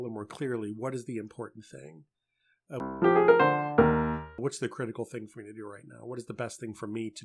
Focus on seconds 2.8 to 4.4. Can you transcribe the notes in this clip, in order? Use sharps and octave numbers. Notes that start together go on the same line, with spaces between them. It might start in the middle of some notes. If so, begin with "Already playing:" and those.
Already playing: C2
F3 G4
G#4
A#4
D3 C5
D#2 A#4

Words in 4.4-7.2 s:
what's the critical thing for me to do right now? What is the best thing for me to